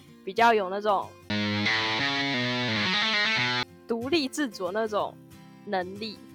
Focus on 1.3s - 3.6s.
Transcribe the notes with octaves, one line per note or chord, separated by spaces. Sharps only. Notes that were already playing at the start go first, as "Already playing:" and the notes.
Already playing: G#2
A2
C#3
B2
A2
G#2
F#3
G#3
A3
G#3
A3
B2